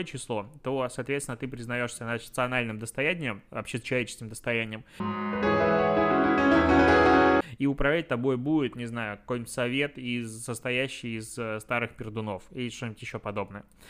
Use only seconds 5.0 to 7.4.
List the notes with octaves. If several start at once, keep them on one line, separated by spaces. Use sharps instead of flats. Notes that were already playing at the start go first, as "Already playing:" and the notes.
Already playing: G#2 F#3
B4
G#2 E3 G#4 C#5
B4 E5
C#5 F#5
E4 G#4
C#4 F#4
E4
C#4
E2 E3 E4
C#4 F#4
B4
E4 G#4
C#4 F#4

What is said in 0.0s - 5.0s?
число, то, соответственно, ты признаешься национальным достоянием, общечеловеческим достоянием,